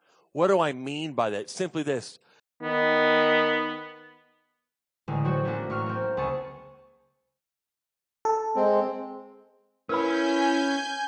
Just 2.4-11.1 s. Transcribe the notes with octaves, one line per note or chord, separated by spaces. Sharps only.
D#3 B3
A1 D3 G#3
F#3 C4 F#4 C#5
A3 A#3 C#4 D4 F#4
A1 C#6 F6
A#3 C4
C#2 G#4 A5 C#6 A6 C#7
A4
G#3 C4
C#4 E4 A#4 B4 G#5 B5 G6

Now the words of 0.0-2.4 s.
What do I mean by that? Simply this.